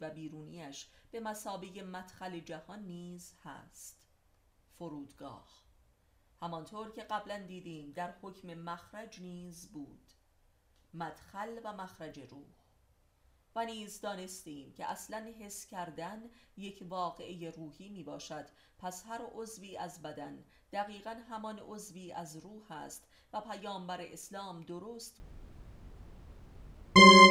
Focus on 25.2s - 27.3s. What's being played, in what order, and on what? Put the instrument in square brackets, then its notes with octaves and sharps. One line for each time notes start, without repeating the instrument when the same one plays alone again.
[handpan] F#3 G3 C#5 [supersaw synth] C6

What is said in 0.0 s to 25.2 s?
و بیرونیش به مسابه مدخل جهان نیز هست. فرودگاه. همانطور که قبلا دیدیم در حکم مخرج نیز بود. مدخل و مخرج روح. و نیز دانستیم که اصلا حس کردن یک واقعه روحی می باشد پس هر عضوی از بدن دقیقا همان عضوی از روح است و پیامبر اسلام درست